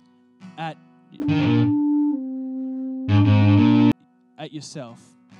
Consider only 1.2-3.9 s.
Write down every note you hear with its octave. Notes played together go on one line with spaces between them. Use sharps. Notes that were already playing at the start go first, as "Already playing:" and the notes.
Already playing: D4
D#3
C3
A#2
C4
G#2 D4
G#2 C4
D4
A#2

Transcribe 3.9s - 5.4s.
at yourself,